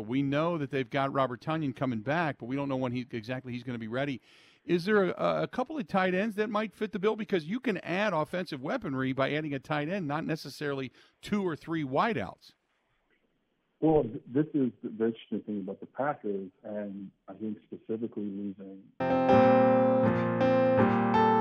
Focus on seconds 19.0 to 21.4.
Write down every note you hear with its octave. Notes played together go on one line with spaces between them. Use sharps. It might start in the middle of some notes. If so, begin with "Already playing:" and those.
Already playing: C3 F3 C4
C4
A#2 G3 C4
A#2 F3
C4
A#2 G3
A4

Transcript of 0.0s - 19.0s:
Right. We know that they've got Robert Tonyan coming back, but we don't know when he exactly he's going to be ready. Is there a, a, couple of tight ends that might fit the bill? Because you can add offensive weaponry by adding a tight end, not necessarily two or three wideouts. Well, this is the interesting thing about the Packers, and I think specifically losing